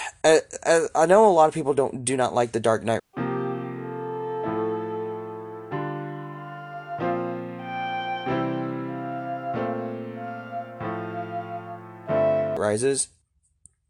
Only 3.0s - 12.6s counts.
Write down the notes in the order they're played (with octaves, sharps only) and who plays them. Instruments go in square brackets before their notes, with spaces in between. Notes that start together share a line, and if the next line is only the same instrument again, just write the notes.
[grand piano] C3 F3 A#3 [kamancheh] G4
[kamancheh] A4
[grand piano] A2 F3 A3 E4
D3 G3 D4 F4
[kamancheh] F5
[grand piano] A#2 F3 C4 F4
[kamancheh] G5
[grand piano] C3 E3 G3 C4 E4
[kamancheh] F5
[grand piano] A#2 A3 C4
[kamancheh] F5
[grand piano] A2 F3 A3 [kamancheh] F5
[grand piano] G2 D3 A3 C4 F4 [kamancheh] E5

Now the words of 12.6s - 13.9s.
Rises,